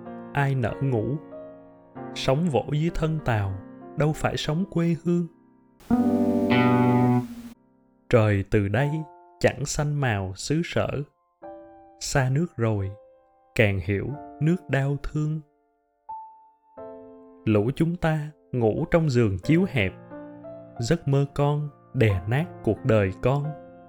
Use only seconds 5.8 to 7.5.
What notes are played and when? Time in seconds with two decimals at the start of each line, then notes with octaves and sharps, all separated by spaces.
5.90 G2 A#3 B3
6.51 B2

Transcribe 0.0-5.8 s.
ai nỡ ngủ? Sống vỗ dưới thân tàu, đâu phải sống quê hương.